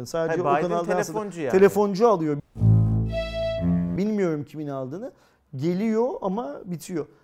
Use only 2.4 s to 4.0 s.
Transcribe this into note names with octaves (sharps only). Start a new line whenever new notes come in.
A1
E5
F2